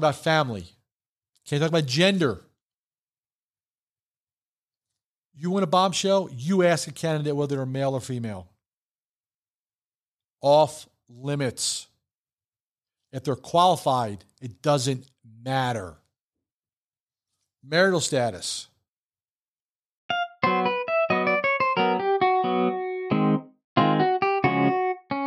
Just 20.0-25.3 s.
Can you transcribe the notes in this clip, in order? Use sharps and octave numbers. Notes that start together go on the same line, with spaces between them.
F5
F#3 B3 C5
B4
E5
F#3 B3 D#5
D5
C#5
C5
F#3 B3 A#4
G4
F#4
F#3 B3
D#3 G#3 C4
D#3 G#3 C4 F4
F#4
G4
C#3 F3 G#3 C#4 F#4
C#4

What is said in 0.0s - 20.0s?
about family. Can't talk about gender. You want a bombshell? You ask a candidate whether they're male or female. Off limits. If they're qualified, it doesn't matter. Marital status.